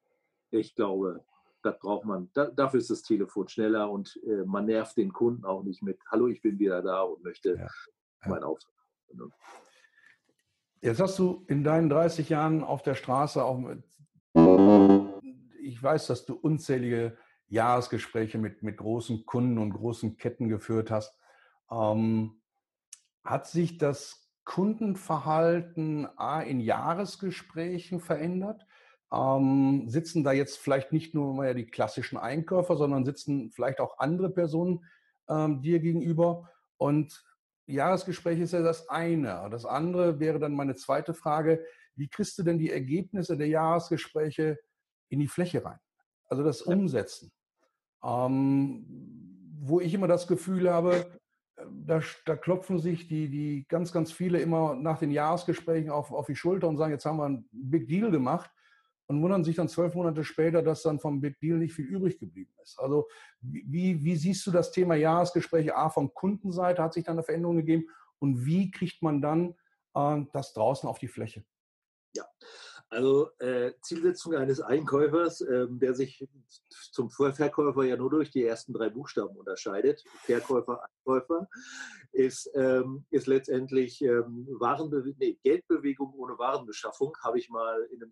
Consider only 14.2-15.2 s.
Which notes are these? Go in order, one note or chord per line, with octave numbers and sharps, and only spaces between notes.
E2
F#2
G2
G#2
G2
G2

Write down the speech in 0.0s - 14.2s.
ich glaube, das braucht man. Da, dafür ist das Telefon schneller und äh, man nervt den Kunden auch nicht mit, hallo, ich bin wieder da und möchte ja. Ja. meinen Auftrag. Ne? Jetzt hast du in deinen 30 Jahren auf der Straße auch, mit,